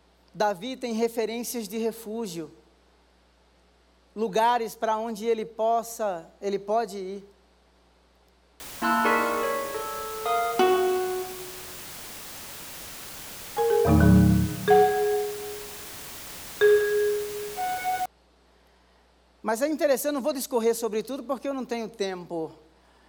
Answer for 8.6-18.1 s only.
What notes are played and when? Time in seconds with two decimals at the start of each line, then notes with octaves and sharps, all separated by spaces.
8.82 A#3 E4 A5 C6 E6 F#6
9.05 D#4 G#4 A#4 D5 C#6 B6
9.43 C#5
9.74 A4
10.26 A#4 F5 D#6
10.59 F#4
13.57 A#4 G#5
13.70 G#4
13.85 E2 A#2 D#3 A3 D#4
14.00 A#2 F#3
14.68 G#4 F#5
16.61 G#4
17.58 F#5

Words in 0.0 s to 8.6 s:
Davi tem referências de refúgio lugares para onde ele possa, ele pode ir.